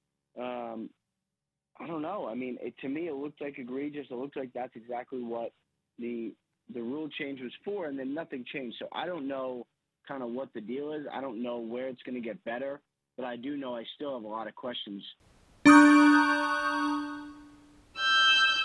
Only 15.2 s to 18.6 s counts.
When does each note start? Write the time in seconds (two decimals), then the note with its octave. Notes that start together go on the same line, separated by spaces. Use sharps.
15.66 D4 A#5 C#6 D#6 F#6 G6
17.99 E6 G6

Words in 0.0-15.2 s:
um, I don't know. I mean, it, to me, it looked like egregious. It looked like that's exactly what the the rule change was for, and then nothing changed. So I don't know kind of what the deal is. I don't know where it's going to get better, but I do know I still have a lot of questions